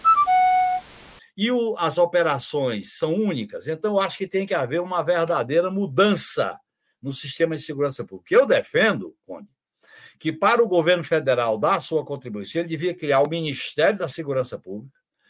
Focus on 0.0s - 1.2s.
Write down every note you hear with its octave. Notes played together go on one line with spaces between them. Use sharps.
E6
D6
F#5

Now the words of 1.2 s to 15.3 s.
e o, as operações são únicas, então acho que tem que haver uma verdadeira mudança no sistema de segurança pública. Eu defendo, Conde, que para o governo federal dar a sua contribuição, ele devia criar o Ministério da Segurança Pública,